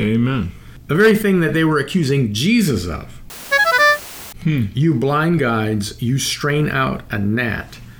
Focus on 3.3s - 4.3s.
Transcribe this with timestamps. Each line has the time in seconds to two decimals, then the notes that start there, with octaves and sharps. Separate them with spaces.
3.52 C#5
3.59 G#5
3.65 E5
3.72 B4
3.79 D5